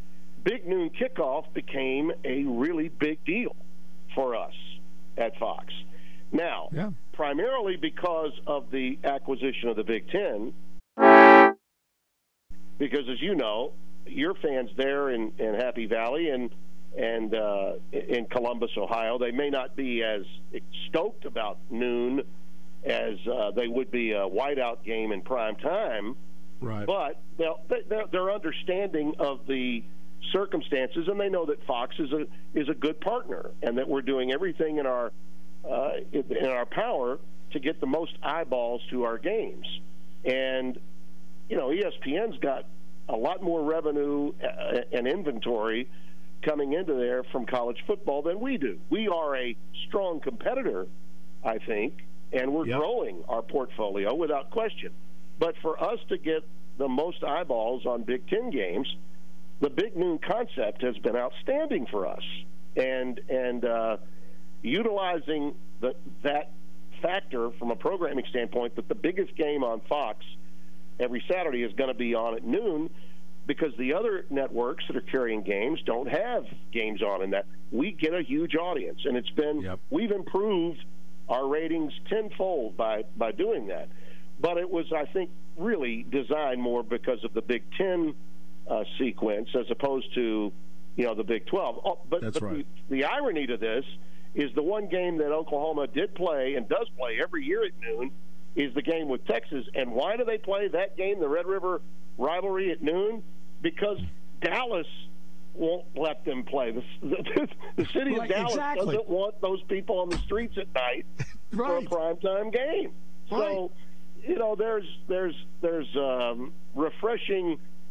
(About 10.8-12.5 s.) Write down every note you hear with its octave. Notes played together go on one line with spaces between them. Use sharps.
A3 C#4 E4 G4